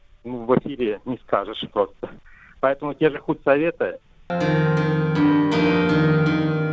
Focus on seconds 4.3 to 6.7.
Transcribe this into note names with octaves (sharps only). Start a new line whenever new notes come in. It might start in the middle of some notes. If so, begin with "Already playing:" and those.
Already playing: F2 C4 F4
D#3
D#3
G2
F2 A#3 D#4
D#3
D#3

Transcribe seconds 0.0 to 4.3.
ну, в эфире не скажешь просто. Поэтому те же худсоветы,